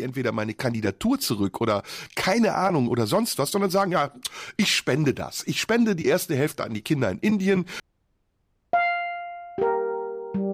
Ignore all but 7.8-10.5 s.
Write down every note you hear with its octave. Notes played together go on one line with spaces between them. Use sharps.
F5
G4 A#4
G3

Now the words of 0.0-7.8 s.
entweder meine Kandidatur zurück oder keine Ahnung oder sonst was, sondern sagen, ja, ich spende das. Ich spende die erste Hälfte an die Kinder in Indien.